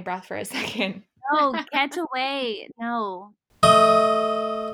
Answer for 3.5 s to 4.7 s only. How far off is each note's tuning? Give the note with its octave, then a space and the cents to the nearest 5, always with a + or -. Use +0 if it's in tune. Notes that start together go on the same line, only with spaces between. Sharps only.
A3 +0 D#5 +0 D#6 +20